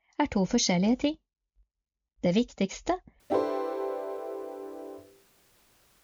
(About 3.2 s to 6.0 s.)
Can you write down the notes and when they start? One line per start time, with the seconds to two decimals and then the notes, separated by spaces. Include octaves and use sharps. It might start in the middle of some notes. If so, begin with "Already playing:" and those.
3.30 D4 E4 G4 A4 B4 C5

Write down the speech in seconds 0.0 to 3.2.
er to forskjellige ting. Det viktigste